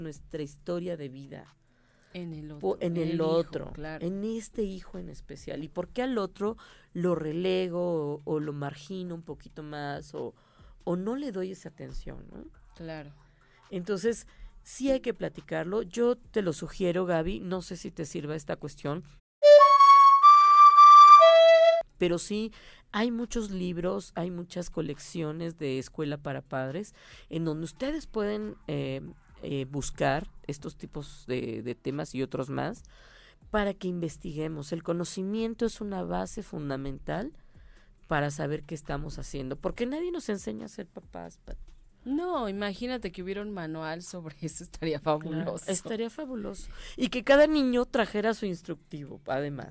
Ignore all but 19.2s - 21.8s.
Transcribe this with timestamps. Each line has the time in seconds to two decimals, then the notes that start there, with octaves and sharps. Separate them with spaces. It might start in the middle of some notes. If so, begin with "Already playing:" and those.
19.43 D5
19.60 C#6
19.79 C#6
20.23 D6
20.76 D6
21.20 E5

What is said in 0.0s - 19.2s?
nuestra historia de vida. En el otro. En, el, otro, en este hijo en especial. ¿Y por qué al otro lo relego o, lo margino un poquito más o, o, no le doy esa atención? ¿no? Claro. Entonces, sí hay que platicarlo. Yo te lo sugiero, Gaby, no sé si te sirva esta cuestión,